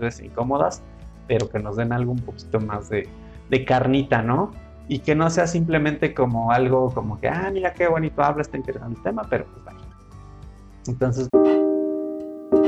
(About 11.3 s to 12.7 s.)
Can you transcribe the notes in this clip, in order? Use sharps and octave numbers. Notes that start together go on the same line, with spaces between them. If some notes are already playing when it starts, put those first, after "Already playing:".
D#4 G4
D#4 G4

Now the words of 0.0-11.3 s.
veces incómodas, pero que nos den algo un poquito más de, de carnita, ¿no? Y que no sea simplemente como algo como que, ah, mira qué bonito habla, está interesante el tema, pero pues vaya. Entonces,